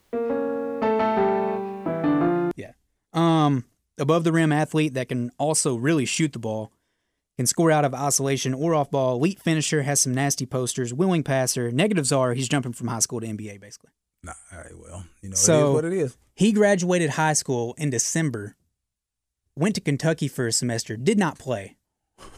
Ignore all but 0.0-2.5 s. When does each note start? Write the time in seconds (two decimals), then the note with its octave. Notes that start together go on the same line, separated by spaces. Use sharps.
0.13 A#3
0.30 C#4
0.82 A3 A4
0.99 A3 A4
1.17 G3 G4
1.86 E3 E4
2.03 D3 D4
2.21 F3 F4